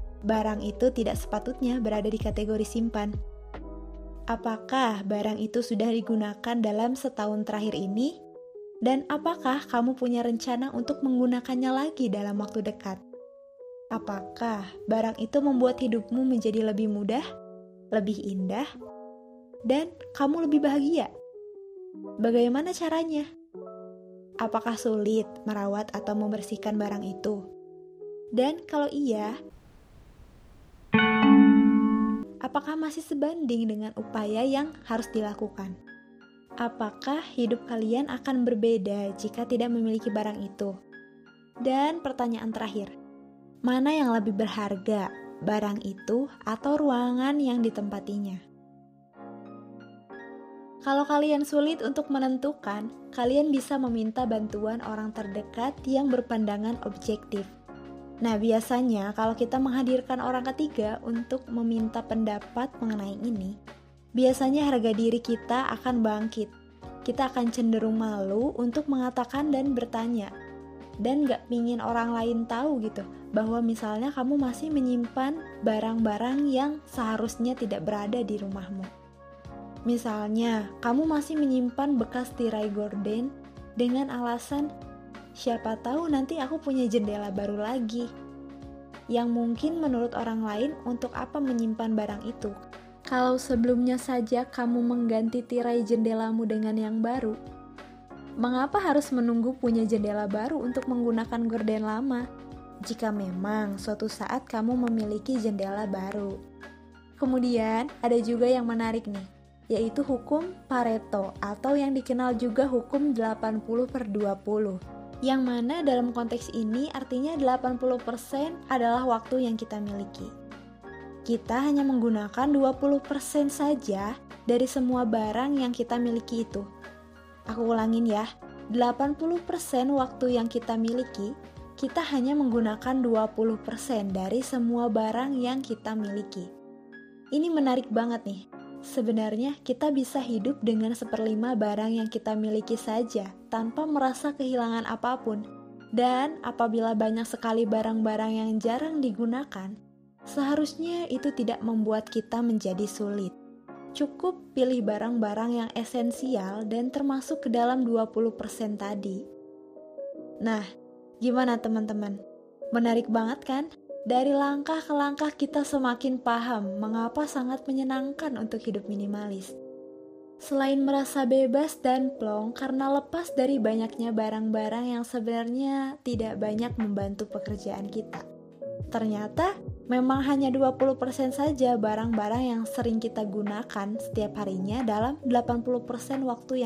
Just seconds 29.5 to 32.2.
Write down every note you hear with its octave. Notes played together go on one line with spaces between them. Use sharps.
A3 F#5
G#3 C#4